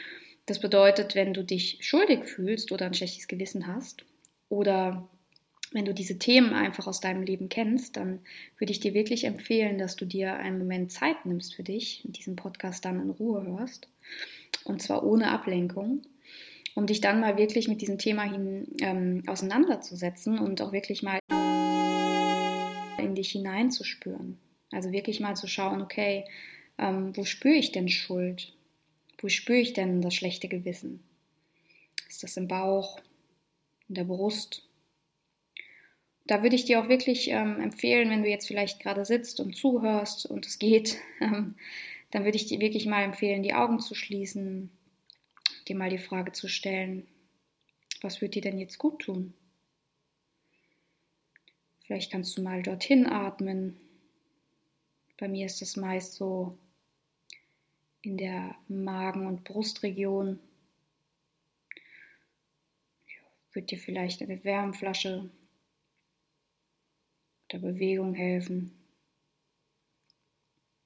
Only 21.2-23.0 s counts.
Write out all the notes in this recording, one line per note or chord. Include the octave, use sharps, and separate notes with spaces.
F#3 D#4 G#4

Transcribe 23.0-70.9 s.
in dich hineinzuspüren. Also wirklich mal zu schauen, okay, ähm, wo spüre ich denn Schuld? Wo spüre ich denn das schlechte Gewissen? Ist das im Bauch, in der Brust? Da würde ich dir auch wirklich ähm, empfehlen, wenn du jetzt vielleicht gerade sitzt und zuhörst und es geht, ähm, dann würde ich dir wirklich mal empfehlen, die Augen zu schließen, dir mal die Frage zu stellen, was wird dir denn jetzt gut tun? Vielleicht kannst du mal dorthin atmen. Bei mir ist das meist so in der Magen- und Brustregion. Ich würde dir vielleicht eine Wärmflasche der Bewegung helfen.